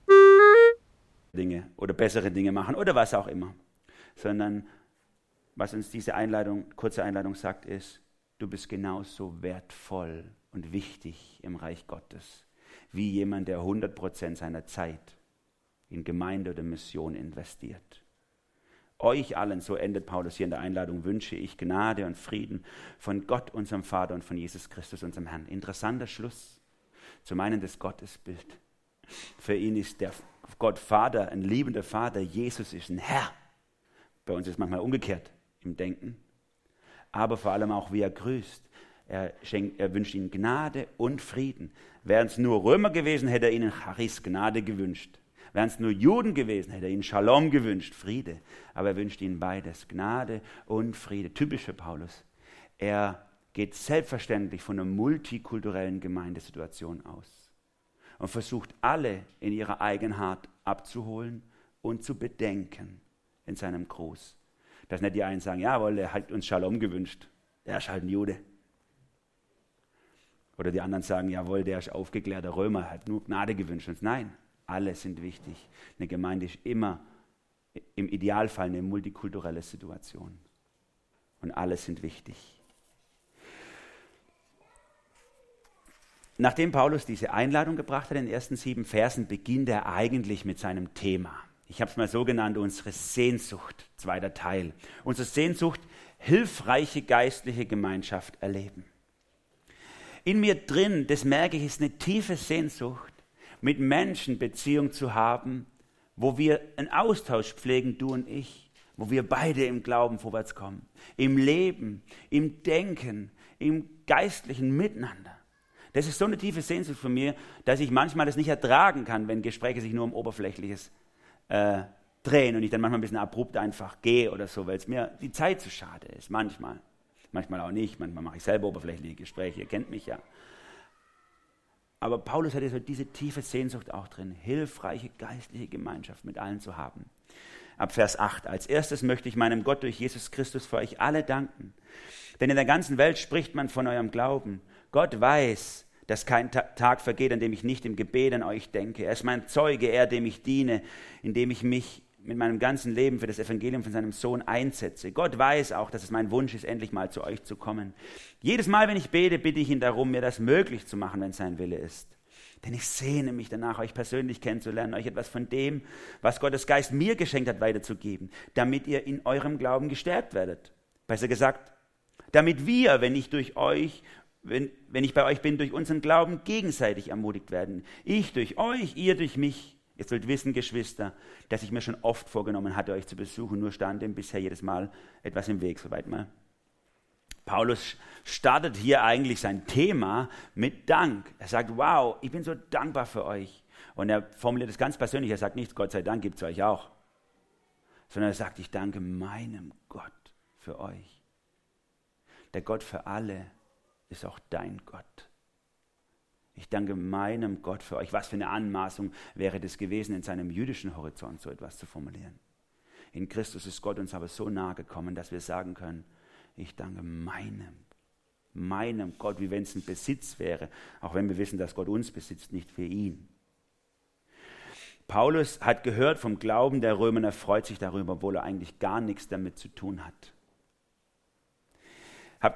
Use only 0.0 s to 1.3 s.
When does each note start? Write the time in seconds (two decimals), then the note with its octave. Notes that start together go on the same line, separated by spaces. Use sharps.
0.10 G4
0.39 G#4
0.54 A#4